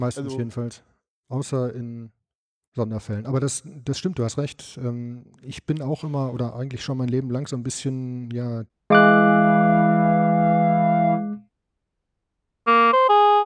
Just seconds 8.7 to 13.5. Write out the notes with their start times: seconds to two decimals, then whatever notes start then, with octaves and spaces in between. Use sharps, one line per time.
8.90 E3 G#3 F5 D6 F#6
12.67 A#3
12.93 C5
13.09 G#4